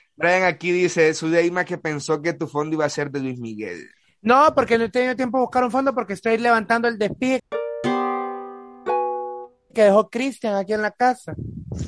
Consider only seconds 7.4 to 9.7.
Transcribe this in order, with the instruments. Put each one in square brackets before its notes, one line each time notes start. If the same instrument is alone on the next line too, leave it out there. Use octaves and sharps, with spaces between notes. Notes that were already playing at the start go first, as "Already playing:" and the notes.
[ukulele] A#4 D5
[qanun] B3 G4 C5
[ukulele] F#4 B4 G#5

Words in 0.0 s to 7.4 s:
Brian aquí dice, su Deima que pensó que tu fondo iba a ser de Luis Miguel. No, porque no he tenido tiempo de buscar un fondo porque estoy levantando el despide